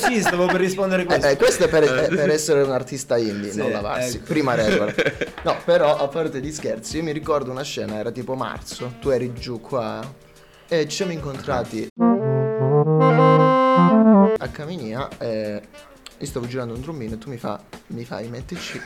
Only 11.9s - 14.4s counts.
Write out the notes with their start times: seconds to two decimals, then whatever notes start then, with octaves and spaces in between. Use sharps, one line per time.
11.99 F3 A#3
12.09 G3
12.19 C3 A3
12.59 C3
12.71 D3
12.85 D#3
12.98 C4
13.10 A#3
13.18 C4
13.38 C4
13.77 F3
13.90 A3
14.04 A3
14.14 G3 A3